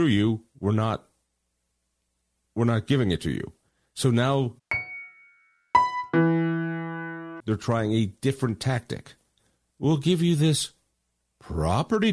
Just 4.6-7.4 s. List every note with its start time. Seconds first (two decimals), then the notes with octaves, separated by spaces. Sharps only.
4.71 C#7
5.75 B5
6.13 E3